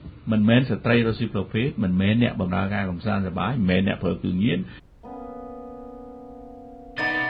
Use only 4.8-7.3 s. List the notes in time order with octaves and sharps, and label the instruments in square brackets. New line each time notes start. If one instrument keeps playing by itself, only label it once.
[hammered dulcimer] A#3 B3 C#4
[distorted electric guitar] C3 [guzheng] B3 D#4 D5 [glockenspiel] A6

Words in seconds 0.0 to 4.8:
មិនមែនស្ត្រីរស៊ីប្រូភេទមិនមែនអ្នកបម្រើការកំសាន្តសប្បាយមិនមែនអ្នកប្រើគឺញៀន